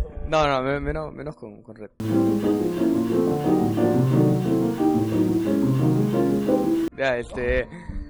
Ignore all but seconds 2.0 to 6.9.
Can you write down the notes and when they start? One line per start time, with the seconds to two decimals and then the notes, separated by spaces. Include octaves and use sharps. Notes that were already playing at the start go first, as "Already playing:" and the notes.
Already playing: A2
2.10 E3 G3 C4
2.26 G#3
2.43 B3 D#4 G#4
2.60 F3
2.77 A#3 C#4 E4
2.93 A#2
3.10 F3 A3 C4
3.27 D3
3.44 F#3 B3 D#4 G4
3.61 A2
3.77 F3 A#3 D4 F#4
3.94 C3
4.11 D#3 F#3 A3 D4
4.28 F#3
4.44 A3 C4 E4
4.61 A#3
4.78 D#4 G4
4.94 A2
5.12 F#3 B3 D#4
5.28 E3
5.45 G#3 C#4
5.62 C3
5.79 D#3 F#3 A#3
5.96 G#3
6.12 C#4 F4 A#4
6.29 G#3
6.46 C4 D#4 G4 B4
6.63 E3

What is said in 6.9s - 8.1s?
Ya, este...